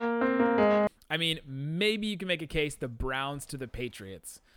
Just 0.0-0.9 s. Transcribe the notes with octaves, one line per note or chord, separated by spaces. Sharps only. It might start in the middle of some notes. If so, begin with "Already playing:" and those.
Already playing: A#3
C4
A#3
G#3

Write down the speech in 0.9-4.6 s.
I mean, maybe you can make a case the Browns to the Patriots.